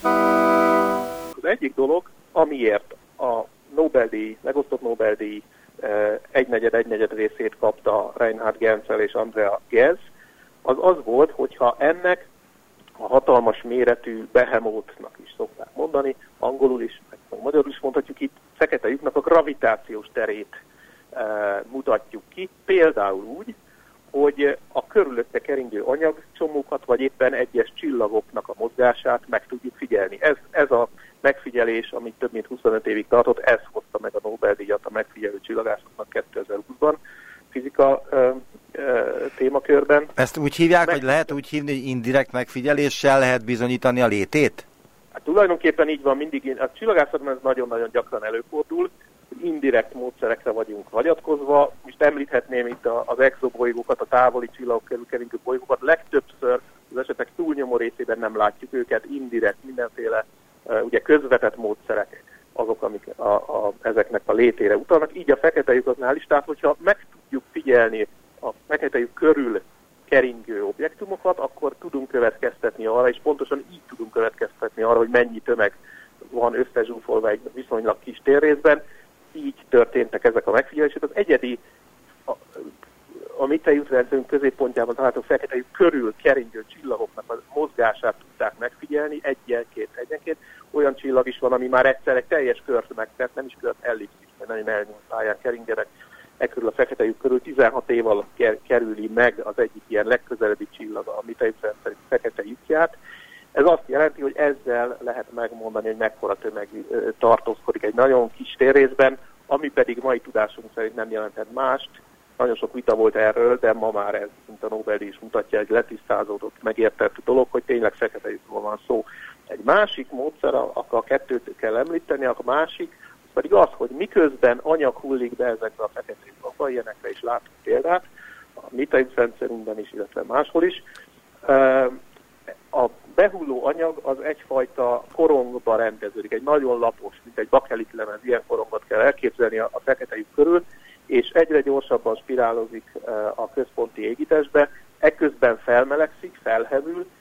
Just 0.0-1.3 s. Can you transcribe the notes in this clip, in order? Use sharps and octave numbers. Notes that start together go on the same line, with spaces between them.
G3 B3 E4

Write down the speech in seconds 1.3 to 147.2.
Az egyik dolog, amiért a Nobel-díj, megosztott Nobel-díj egynegyed, egynegyed részét kapta Reinhard Genzel és Andrea Ghez, az az volt, hogyha ennek a hatalmas méretű behemótnak is szokták mondani, angolul is, meg magyarul is mondhatjuk itt, fekete lyuknak a gravitációs terét e, mutatjuk ki, például úgy, hogy a körülötte keringő anyagcsomókat, vagy éppen egyes csillagoknak a mozgását meg tudjuk figyelni. Ez, ez a megfigyelés, amit több mint 25 évig tartott, ez hozta meg a Nobel-díjat a megfigyelő csillagászoknak 2020-ban fizika ö, ö, témakörben. Ezt úgy hívják, meg... hogy lehet úgy hívni, hogy indirekt megfigyeléssel lehet bizonyítani a létét? Hát tulajdonképpen így van mindig, a csillagászatban ez nagyon-nagyon gyakran előfordul, hogy indirekt módszerekre vagyunk hagyatkozva. Most említhetném itt az exobolygókat, a távoli csillagok körül keringő bolygókat. Legtöbbször az esetek túlnyomó részében nem látjuk őket, indirekt, mindenféle ugye közvetett módszerek azok, amik a, a, ezeknek a létére utalnak. Így a fekete lyukaznál is, tehát hogyha meg tudjuk figyelni lyuk körül keringő objektumokat, akkor tudunk következtetni arra, és pontosan így tudunk következtetni arra, hogy mennyi tömeg van összezsúfolva egy viszonylag kis térrészben. Így történtek ezek a megfigyelések. Az egyedi a, a mi tejútrendszerünk középpontjában található fekete lyuk körül keringő csillagoknak a mozgását tudták megfigyelni egyenként, egyenként. Olyan csillag is van, ami már egyszer egy teljes kört megtett, nem is kört ellipszis, mert nagyon elnyúlt pályán keringenek e körül a fekete lyuk körül 16 év alatt kerüli meg az egyik ilyen legközelebbi csillag a mi tejútrendszer fekete lyukját. Ez azt jelenti, hogy ezzel lehet megmondani, hogy mekkora tömeg tartózkodik egy nagyon kis térrészben, ami pedig mai tudásunk szerint nem jelentett mást. Nagyon sok vita volt erről, de ma már ez, mint a Nobel is mutatja, egy letisztázódott, megértett dolog, hogy tényleg fekete lyukról van szó. Egy másik módszer, akkor a kettőt kell említeni, a másik, pedig az, hogy miközben anyag hullik be ezekbe a fekete lyukakba, ilyenekre is látunk példát, a mi rendszerünkben is, illetve máshol is, a behulló anyag az egyfajta korongba rendeződik, egy nagyon lapos, mint egy bakelit lemez, ilyen korongot kell elképzelni a, fekete lyuk körül, és egyre gyorsabban spirálozik a központi égitesbe, ekközben felmelegszik, felhevül,